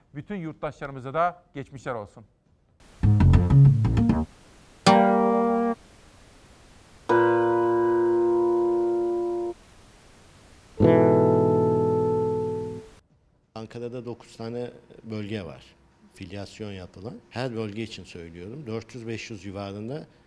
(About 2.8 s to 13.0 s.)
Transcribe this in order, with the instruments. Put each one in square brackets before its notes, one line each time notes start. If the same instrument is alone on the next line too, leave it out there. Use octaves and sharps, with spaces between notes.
[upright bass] G#2
F1
F2
C#3
A2
A1
A#3
D#2
[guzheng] G3 [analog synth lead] A#3
[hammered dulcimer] A#2 B4
[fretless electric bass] G#2 B2 E3 [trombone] A4